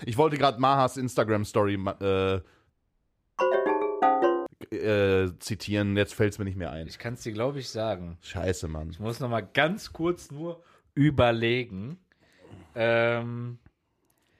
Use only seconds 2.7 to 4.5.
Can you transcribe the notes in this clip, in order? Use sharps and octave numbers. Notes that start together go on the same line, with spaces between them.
F#4 C5 B5 C#6
G4 C#5 D#5 E5
D#4 G4 G#4 A5
G#4
C#4 D#4 C5 F5 A5 D#6
F4 B4 C#5 C6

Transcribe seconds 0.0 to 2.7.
Ich wollte gerade Mahas Instagram Story äh,